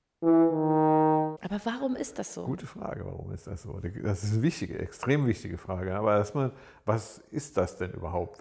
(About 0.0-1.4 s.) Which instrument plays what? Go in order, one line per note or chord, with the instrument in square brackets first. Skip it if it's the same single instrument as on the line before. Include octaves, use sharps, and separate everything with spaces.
[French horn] E3
D#3